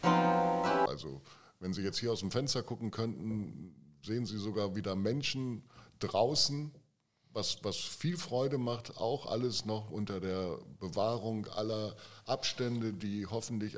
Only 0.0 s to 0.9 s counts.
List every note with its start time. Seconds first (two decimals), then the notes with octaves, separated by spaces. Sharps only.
0.03 F3 F#3 B3 C4 D#4 F4
0.64 C#4 E4 G4 B4 E5